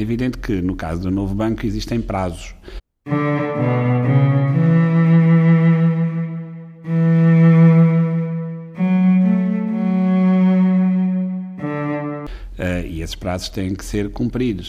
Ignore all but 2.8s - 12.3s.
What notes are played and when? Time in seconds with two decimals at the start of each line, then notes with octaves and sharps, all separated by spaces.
3.08 D3
3.56 B2
4.03 C#3
4.51 E3
6.86 E3
8.76 F#3
9.22 A3
9.71 F#3
11.59 D3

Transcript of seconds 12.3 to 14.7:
uh, e esses prazos têm que ser cumpridos.